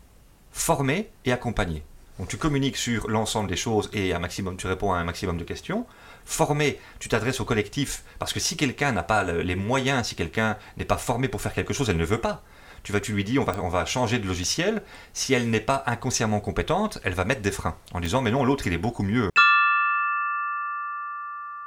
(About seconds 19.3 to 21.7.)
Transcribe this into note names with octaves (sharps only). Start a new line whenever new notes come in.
D6 F6 A6 E7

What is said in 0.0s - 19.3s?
former et accompagner. Donc tu communiques sur l'ensemble des choses et un maximum, tu réponds à un maximum de questions. Former, tu t'adresses au collectif, parce que si quelqu'un n'a pas le- les moyens, si quelqu'un n'est pas formé pour faire quelque chose, elle ne veut pas. Tu vas, tu lui dis, on va, on va changer de logiciel. Si elle n'est pas inconsciemment compétente, elle va mettre des freins en disant, mais non, l'autre il est beaucoup mieux.